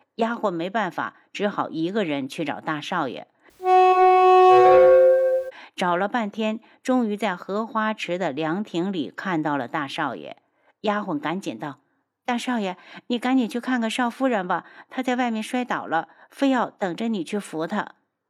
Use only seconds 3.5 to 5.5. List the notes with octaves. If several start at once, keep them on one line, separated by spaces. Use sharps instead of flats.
F#4
F#4
B4
C5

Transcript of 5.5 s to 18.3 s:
找了半天，终于在荷花池的凉亭里看到了大少爷。丫鬟赶紧道：“大少爷，你赶紧去看看少夫人吧，她在外面摔倒了，非要等着你去扶她。”